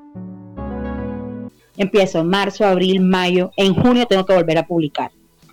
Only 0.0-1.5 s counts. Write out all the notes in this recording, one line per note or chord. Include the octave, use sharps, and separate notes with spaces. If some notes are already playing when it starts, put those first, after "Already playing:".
Already playing: D4
A2 F#3
C#2 B2 G#3 C#4 C#5
B3 B4
C#4 C#5
A2 G#3 B3 B4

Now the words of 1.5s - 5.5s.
Empiezo en marzo, abril, mayo, en junio tengo que volver a publicar.